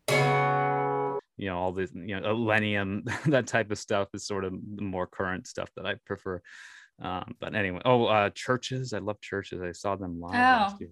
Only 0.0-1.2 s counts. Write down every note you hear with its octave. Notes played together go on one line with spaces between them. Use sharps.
C#3 F#3 B3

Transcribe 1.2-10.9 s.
you know, all this, you know, Illenium, that type of stuff is sort of the more current stuff that I prefer. Um, but anyway, oh, uh, CHVRCHES. I love CHVRCHES. I saw them live Oh, last year.